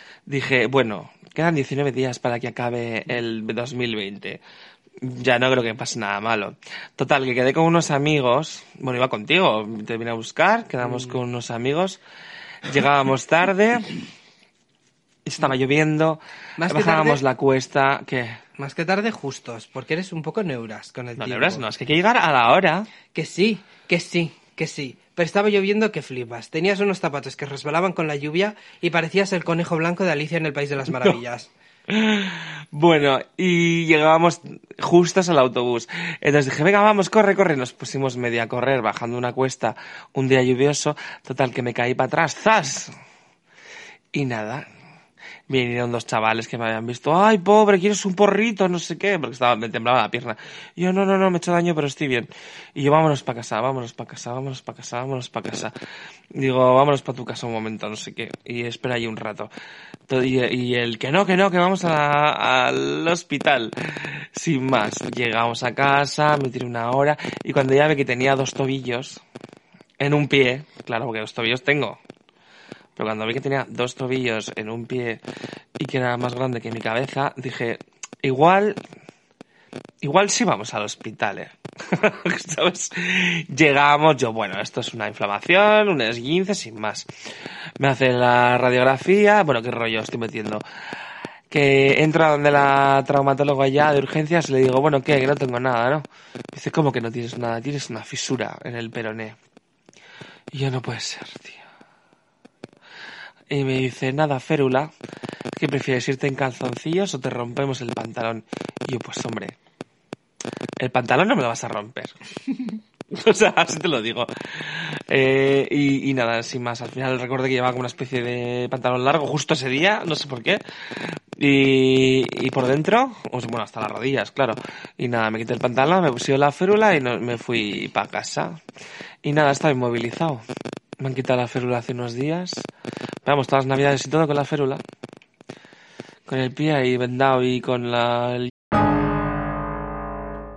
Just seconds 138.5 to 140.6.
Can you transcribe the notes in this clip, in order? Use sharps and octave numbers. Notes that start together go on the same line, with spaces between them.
G#1 D3 G#3 G#5 D#6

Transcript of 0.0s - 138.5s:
dije, bueno, quedan 19 días para que acabe el 2020. Ya no creo que pase nada malo. Total, que quedé con unos amigos, bueno, iba contigo, te vine a buscar, quedamos con unos amigos, llegábamos tarde, estaba lloviendo, Más que bajábamos tarde- la cuesta, que... Más que tarde justos, porque eres un poco neuras con el No, tiempo. neuras no, es que hay que llegar a la hora. Que sí, que sí, que sí. Pero estaba lloviendo que flipas. Tenías unos zapatos que resbalaban con la lluvia y parecías el conejo blanco de Alicia en el País de las Maravillas. Bueno, y llegábamos justos al autobús. Entonces dije, venga, vamos, corre, corre. Nos pusimos media a correr, bajando una cuesta, un día lluvioso. Total, que me caí para atrás, ¡zas! Y nada. Vinieron dos chavales que me habían visto, ay, pobre, ¿quieres un porrito? No sé qué, porque estaba, me temblaba la pierna. Yo, no, no, no, me he hecho daño, pero estoy bien. Y yo, vámonos para casa, vámonos para casa, vámonos para casa, vámonos para casa. Digo, vámonos para tu casa un momento, no sé qué. Y espera ahí un rato. Y, el que no, que no, que vamos al hospital. Sin más, llegamos a casa, me tiré una hora, y cuando ya ve que tenía dos tobillos en un pie, claro, porque dos tobillos tengo, pero cuando vi que tenía dos tobillos en un pie y que era más grande que mi cabeza, dije, igual, igual sí vamos al hospital, ¿eh? Llegamos, yo, bueno, esto es una inflamación, un esguince, sin más. Me hace la radiografía, bueno, qué rollo estoy metiendo. Que entro a donde la traumatóloga ya de urgencias le digo, bueno, ¿qué? Que no tengo nada, ¿no? Dice, ¿cómo que no tienes nada? Tienes una fisura en el peroné. Y yo no puede ser, tío. Y me dice, nada, férula, ¿qué prefieres irte en calzoncillos o te rompemos el pantalón? Y yo, pues hombre, el pantalón no me lo vas a romper. o sea, así te lo digo. Eh, y, nada, sin más. Al final recordé que llevaba como una especie de pantalón largo justo ese día, no sé por qué. Y, por dentro, sea, bueno, hasta las rodillas, claro. Y nada, me quité el pantalón, me puse la férula y no- me fui para casa. Y nada, estaba inmovilizado. Me han quitado la férula hace unos días. Vamos, todas las navidades y todo con la férula. Con el pie ahí vendado y con la- el